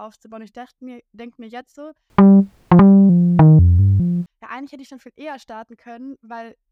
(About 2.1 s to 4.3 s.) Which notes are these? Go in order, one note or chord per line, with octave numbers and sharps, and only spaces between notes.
G3
F3
G3
F3
D#3
F2
G2
F3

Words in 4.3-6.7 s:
ja, eigentlich hätte ich schon viel eher starten können, weil